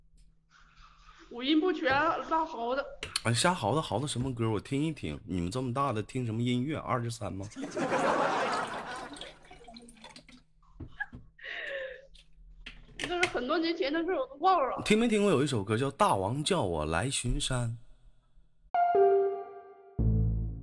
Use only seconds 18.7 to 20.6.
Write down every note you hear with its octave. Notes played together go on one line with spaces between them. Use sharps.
F5
G4
A1